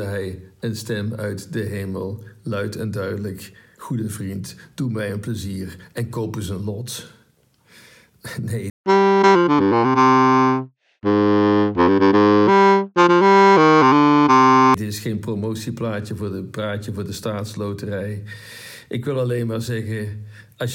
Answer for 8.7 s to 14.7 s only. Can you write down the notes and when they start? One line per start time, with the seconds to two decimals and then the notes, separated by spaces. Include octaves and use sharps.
8.87 G3
9.23 G3
9.35 F3
9.48 D3
9.59 G2
9.72 A#2
9.84 C3
9.95 C3
11.04 G#2
11.76 F2
11.88 G2
12.00 G2
12.13 G#2
12.48 G3
12.97 F3
13.08 F3
13.21 G3
13.57 D#3
13.82 C3
13.92 D3
14.28 C3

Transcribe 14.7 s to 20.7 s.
dit is geen promotieplaatje voor de praatje voor de staatsloterij. Ik wil alleen maar zeggen: als